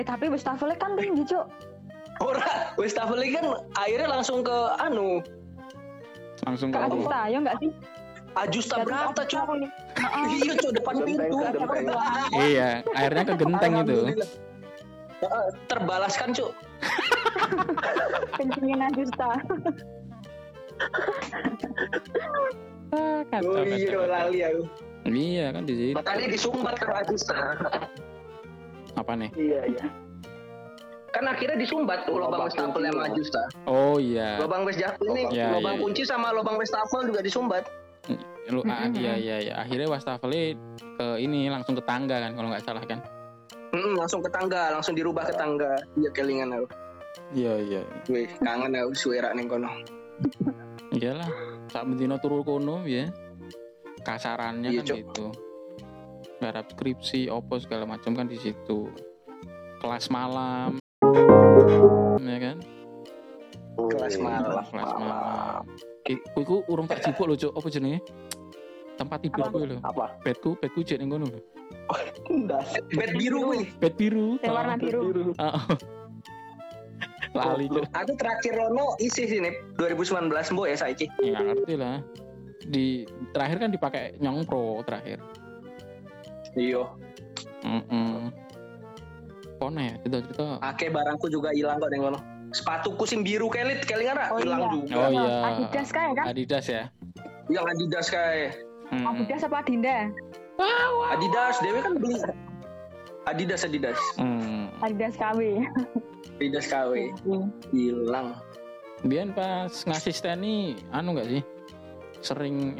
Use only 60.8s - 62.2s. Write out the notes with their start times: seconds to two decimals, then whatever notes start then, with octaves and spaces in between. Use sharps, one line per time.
61.02 C#3 G#4
61.16 A#4
61.29 G#1 C5
61.43 A#4
61.56 G#3
61.83 G#3